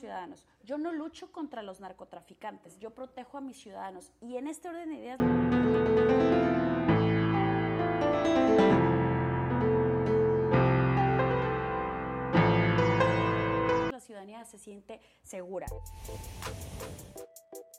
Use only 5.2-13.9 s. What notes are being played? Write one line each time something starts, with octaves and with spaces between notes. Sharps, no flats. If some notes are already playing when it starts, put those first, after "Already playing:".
Already playing: E1 E2 D3 F3 B3
B3
A3
B3
A3
B3
C4
E4
F4
A4
A1 A2 E3
G4
F4
D4
E4
E4
C4
A3
G3
F1 F2 E3 A3
B3
A3
A3
C2 C3 F3
G4
A4
C5
B4
A4
A1 A2 F3
B4
C5
B4